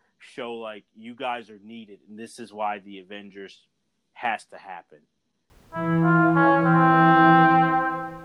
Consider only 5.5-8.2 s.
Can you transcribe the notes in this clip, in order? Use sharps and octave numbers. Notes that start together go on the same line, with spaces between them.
E3 E4
F4
C#4
E3 C4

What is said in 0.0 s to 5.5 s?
show like you guys are needed and this is why the Avengers has to happen.